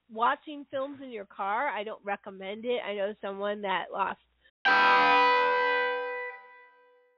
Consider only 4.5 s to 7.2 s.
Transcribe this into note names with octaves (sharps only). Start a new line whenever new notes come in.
B4 G5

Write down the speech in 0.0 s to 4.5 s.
watching films in your car. I don't recommend it. I know someone that lost